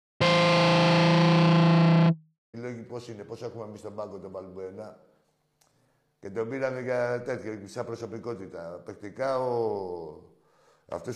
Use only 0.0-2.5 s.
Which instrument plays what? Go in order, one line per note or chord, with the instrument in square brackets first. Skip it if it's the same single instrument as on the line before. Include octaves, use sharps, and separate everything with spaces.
[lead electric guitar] E3 C5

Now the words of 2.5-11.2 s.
λόγοι πώς είναι, πώς έχουμε εμείς στον πάγκο τον Παλμπουένα, και τον πήραμε για τέτοια, σαν προσωπικότητα. Παικτικά, ο... αυτός